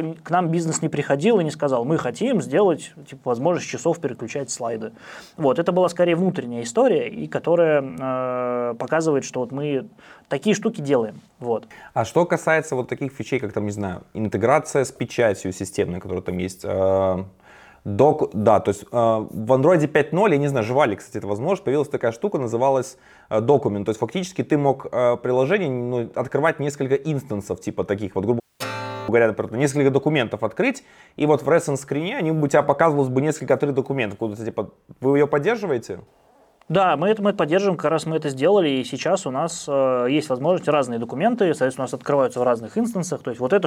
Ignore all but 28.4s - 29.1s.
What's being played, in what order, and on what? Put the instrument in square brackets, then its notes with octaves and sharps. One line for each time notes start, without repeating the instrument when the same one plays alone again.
[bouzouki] A2 G3 C4 D4